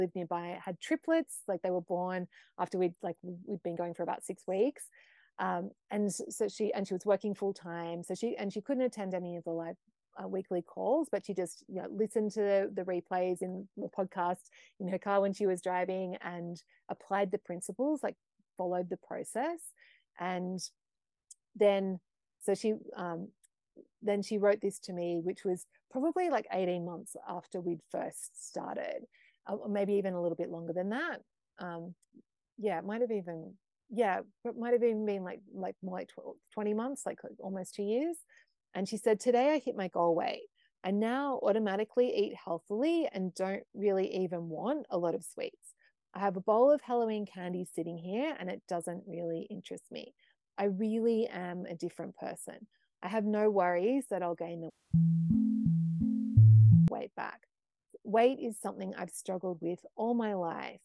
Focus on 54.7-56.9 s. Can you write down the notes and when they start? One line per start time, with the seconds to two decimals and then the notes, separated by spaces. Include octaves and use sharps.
54.94 E3
55.30 A3 C4
55.66 E3
56.01 A3 C4
56.37 A2
56.72 E3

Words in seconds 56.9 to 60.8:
weight back. Weight is something I've struggled with all my life.